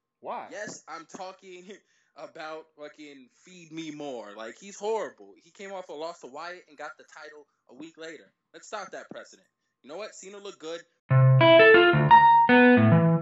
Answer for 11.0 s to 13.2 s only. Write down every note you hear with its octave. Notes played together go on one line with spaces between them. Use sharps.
C3
E4
A4
F4
D2
A#5
B3
A2
E3